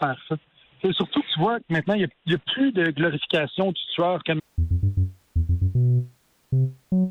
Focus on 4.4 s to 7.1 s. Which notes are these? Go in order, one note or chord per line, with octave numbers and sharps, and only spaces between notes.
E2
F2
G2
F#2
E2
F2
F#2
B2
C3
F#3